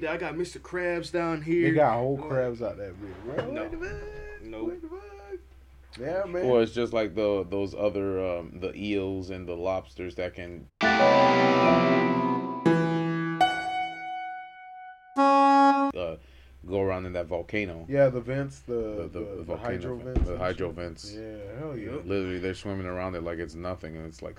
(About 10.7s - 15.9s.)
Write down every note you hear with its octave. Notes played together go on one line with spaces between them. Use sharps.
A3 E4 G4 F5 F#5 F#6 A6
C3 F#3 B3 C#5 D#5 G5
F3 E5 D7 D#7
E3
F#5
C#4